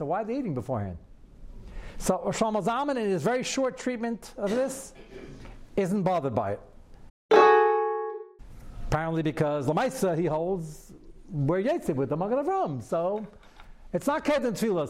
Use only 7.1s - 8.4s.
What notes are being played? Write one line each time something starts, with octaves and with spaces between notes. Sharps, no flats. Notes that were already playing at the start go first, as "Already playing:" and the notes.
F#4 G#4 A4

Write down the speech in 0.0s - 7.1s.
So why are they eating beforehand? So Shlomo Zalman, in his very short treatment of this, isn't bothered by it.